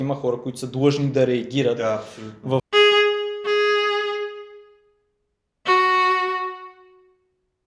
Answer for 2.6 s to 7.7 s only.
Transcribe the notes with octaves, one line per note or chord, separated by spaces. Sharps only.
G#4
G#4
F#4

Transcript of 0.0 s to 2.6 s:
има хора, които са длъжни да реагират Да, абсолютно.